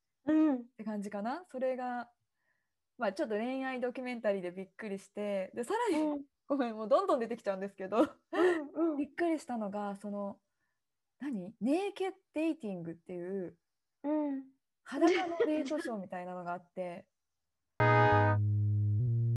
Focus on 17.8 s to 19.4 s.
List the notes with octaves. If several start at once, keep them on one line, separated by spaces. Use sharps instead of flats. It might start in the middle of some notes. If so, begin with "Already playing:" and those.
Already playing: A#2 B3 D#4 G#4
G#2
B2
A#2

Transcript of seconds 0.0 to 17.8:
って感じかな？それがまあちょっと恋愛ドキュメンタリーでびっくりしてでさらに、うん。ごめんもうどんどん出てきちゃうんですけどうんびっくりしたのがその何？ネイケッデイティングっていううん。裸のデートショーみたいなのがあって